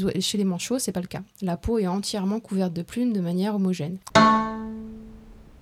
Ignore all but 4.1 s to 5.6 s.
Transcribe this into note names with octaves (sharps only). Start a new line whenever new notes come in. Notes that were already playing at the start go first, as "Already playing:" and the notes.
A3